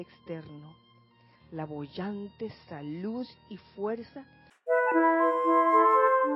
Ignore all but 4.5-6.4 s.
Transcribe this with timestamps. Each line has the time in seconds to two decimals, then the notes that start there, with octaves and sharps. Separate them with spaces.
4.68 B4 E5
4.85 A5
4.93 E4
5.02 B5
5.19 B4 C6
5.45 E4
5.70 A4
5.95 C5
6.21 D4